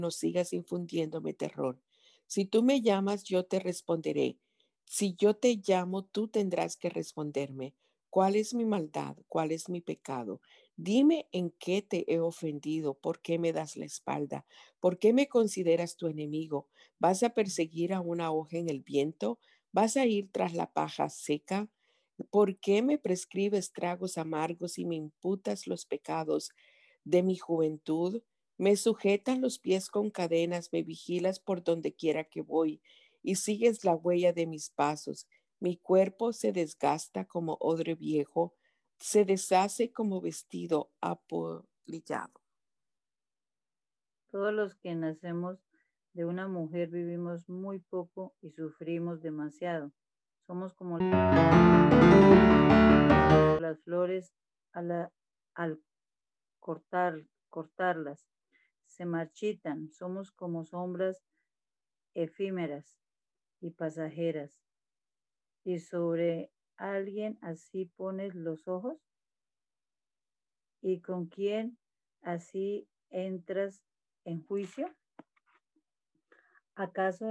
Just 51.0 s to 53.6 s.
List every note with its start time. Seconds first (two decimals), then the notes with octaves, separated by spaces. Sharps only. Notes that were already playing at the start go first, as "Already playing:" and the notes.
Already playing: F#3
51.12 F#2
51.32 C#3 E3
51.51 D2 F3
51.72 D3
51.91 D2 B3
52.01 F3
52.11 D3 G3
52.21 G3
52.31 D2 F#3
52.50 D3
52.70 D2
52.89 D3
53.10 D#2
53.30 D#3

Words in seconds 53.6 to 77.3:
las flores al cortar, cortarlas. Se marchitan. Somos como sombras efímeras y pasajeras y sobre alguien así pones los ojos? ¿Y con quién así entras en juicio? ¿Acaso